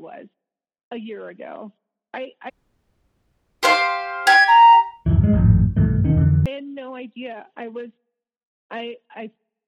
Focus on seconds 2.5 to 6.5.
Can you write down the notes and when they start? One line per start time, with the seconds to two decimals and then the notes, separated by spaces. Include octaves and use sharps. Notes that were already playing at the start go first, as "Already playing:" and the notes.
3.63 G4 C5 F5
4.27 G4 G#6
4.48 A#5
5.06 D1 C2 F#2 E3
5.21 G2 G#3
5.33 G#1 F2 A2
5.76 B1 G2 E3 A3
6.04 E1 D#3 C#4
6.17 F2 D3 E3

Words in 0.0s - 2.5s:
was a year ago. I I